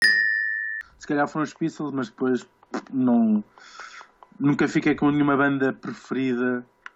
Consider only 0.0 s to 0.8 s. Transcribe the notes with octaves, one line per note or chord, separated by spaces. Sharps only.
A6 A#6